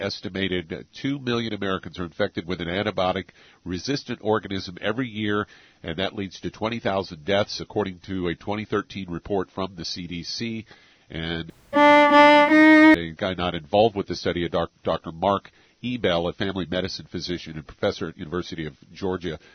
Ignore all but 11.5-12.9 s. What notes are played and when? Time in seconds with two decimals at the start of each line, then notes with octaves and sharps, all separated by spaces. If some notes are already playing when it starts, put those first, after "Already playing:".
11.75 D4
12.12 D4
12.51 D#4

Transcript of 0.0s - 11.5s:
estimated 2 million Americans are infected with an antibiotic resistant organism every year, and that leads to 20,000 deaths, according to a 2013 report from the CDC. And